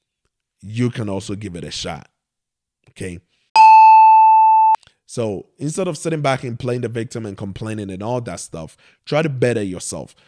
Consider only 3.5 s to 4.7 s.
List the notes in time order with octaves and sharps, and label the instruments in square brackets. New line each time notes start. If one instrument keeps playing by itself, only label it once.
[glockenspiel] A5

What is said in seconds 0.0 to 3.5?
you can also give it a shot. Okay.